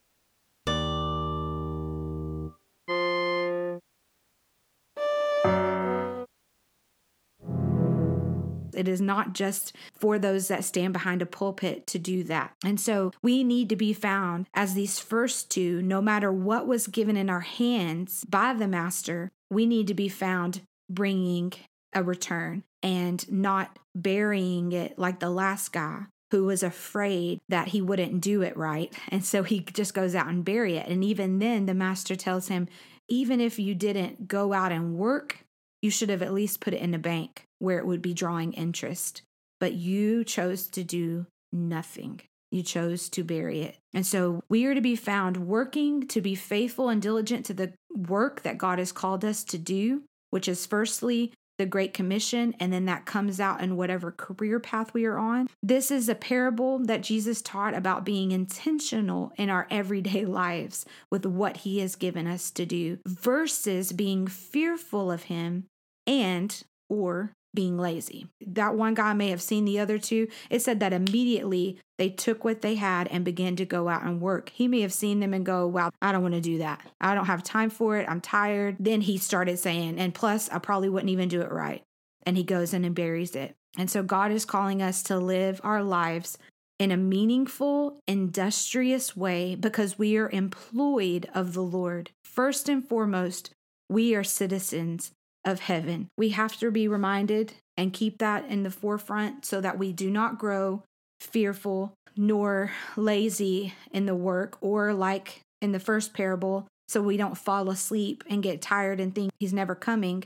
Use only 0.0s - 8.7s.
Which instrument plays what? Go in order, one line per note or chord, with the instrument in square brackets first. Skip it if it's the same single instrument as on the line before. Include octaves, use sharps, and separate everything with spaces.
[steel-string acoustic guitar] D#2 [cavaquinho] D5
[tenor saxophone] F3 [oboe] C6
[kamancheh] D5
[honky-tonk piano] F#2
[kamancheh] B3
[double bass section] F#2 C3 E3 F3 G#3